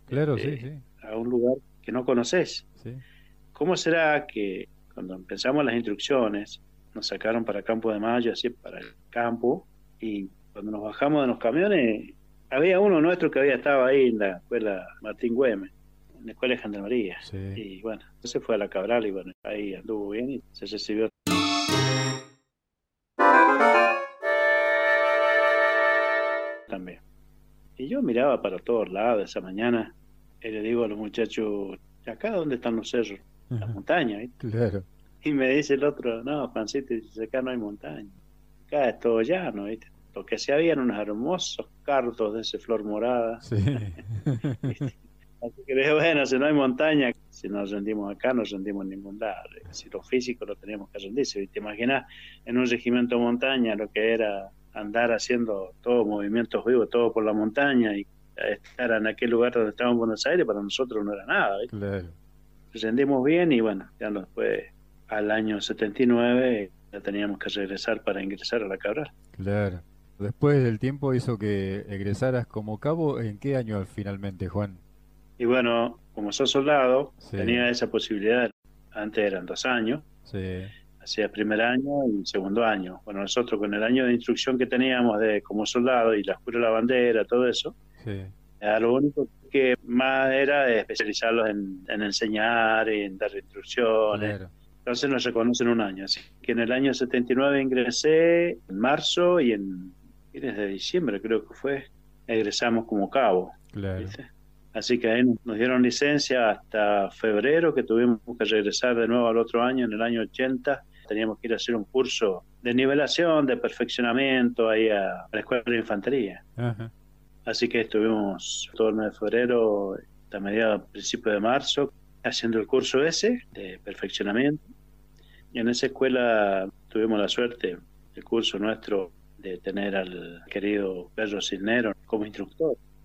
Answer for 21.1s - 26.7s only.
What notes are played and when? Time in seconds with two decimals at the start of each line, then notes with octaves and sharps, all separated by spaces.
21.27 D4 F5 C#6 D#6 E6
21.68 C3 D#4 G#4 A#6
23.19 C4 D4 F4 G4 B4 D5
23.32 E4 B4 C5 G5
23.47 C#4 G#4 C5
23.59 A#3 A4 A#4 D5 F#5
23.74 F4 D5 G5 G#5 F6
23.88 C#5
24.23 E4 G4 A4 A#4 D5